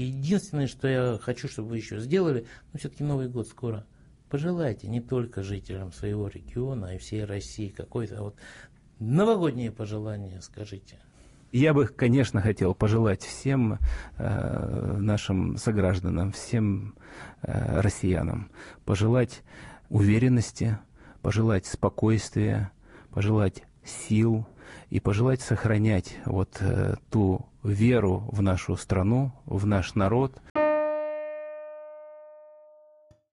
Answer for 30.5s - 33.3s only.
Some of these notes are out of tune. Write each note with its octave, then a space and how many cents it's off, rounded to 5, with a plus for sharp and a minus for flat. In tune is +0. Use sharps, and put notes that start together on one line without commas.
D#4 -45